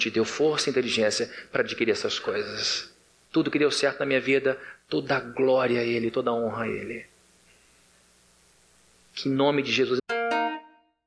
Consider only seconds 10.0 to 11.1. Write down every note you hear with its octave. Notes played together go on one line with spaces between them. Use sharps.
A#3
D#4